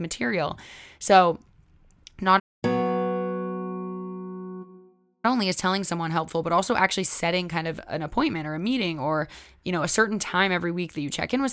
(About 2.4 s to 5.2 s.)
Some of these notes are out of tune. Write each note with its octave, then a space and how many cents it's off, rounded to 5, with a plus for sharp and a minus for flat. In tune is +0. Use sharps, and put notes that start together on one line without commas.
F#3 +0 B3 +0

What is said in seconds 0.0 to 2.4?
material. So not